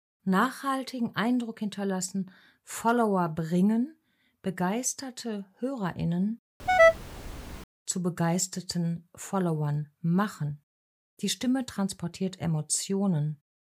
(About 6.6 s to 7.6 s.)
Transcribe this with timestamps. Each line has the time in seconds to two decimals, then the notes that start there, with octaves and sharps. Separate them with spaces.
6.68 F#5
6.79 E5